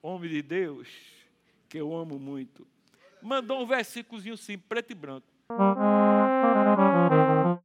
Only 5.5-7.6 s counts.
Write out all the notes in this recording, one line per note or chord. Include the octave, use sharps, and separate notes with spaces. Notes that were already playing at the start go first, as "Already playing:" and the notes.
Already playing: A#3
G3
G#3 C4
A#3
G#3
G#3
G3 C#4
F3
D#3 C4
D#3
F3